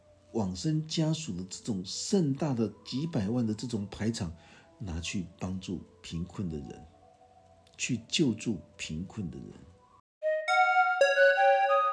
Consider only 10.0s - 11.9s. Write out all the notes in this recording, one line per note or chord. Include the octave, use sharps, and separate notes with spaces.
D#5
F#5 F6
C#5
F#6
G5
D#6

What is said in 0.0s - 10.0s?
往生家属的这种盛大的几百万的这种排场拿去帮助贫困的人，去救助贫困的人。